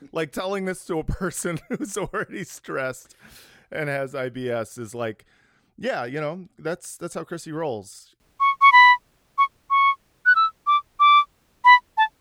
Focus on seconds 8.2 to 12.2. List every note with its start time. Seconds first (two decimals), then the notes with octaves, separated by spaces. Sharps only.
8.40 C#6
8.61 C#6
8.72 B5
9.38 C#6
9.70 C#6
10.26 F#6
10.36 E6
10.67 D6
11.00 D6
11.65 B5
11.97 A5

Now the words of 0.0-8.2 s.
Like telling this to a person who's already stressed and has ibs is like yeah you know that's that's how chrissy rolls.